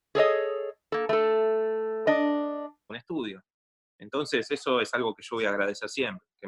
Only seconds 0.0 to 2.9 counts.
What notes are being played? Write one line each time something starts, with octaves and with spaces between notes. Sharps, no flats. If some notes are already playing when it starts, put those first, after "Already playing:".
G#4 A4 C#5 D#5
A#3 A4
A3 A4
D4 D#5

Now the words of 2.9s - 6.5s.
un estudio? Entonces, eso es algo que yo voy a agradecer siempre, que